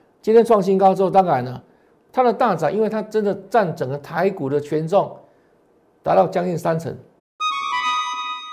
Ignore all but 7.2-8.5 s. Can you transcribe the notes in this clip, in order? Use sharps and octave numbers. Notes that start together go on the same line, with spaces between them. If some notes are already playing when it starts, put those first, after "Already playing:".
D#6
C#6
D6
B5
D#6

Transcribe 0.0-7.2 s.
今天创新高之后，当然呢，它的大涨，因为它真的占整个台股的权重达到将近三成